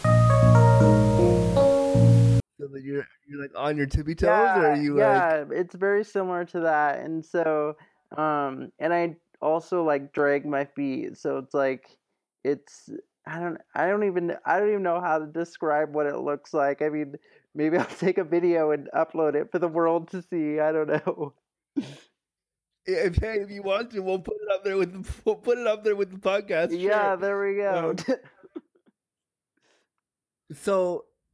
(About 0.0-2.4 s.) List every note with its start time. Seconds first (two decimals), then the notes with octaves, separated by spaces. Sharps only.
0.04 A#1 D#5
0.30 C#5
0.43 A#1
0.55 A#4
0.80 G#2 A#4
1.19 F3
1.56 C#4
1.95 A#1